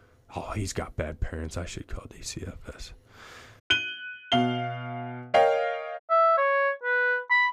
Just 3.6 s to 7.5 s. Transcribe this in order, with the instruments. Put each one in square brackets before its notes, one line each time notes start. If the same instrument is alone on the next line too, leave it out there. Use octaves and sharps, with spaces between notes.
[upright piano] F#6 D#7 G7
B2 F5 G7
A#4 C#5 D#5 F5 G5
[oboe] E5
C#5
B4
B5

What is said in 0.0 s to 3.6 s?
Oh, he's got bad parents. I should call DCFS.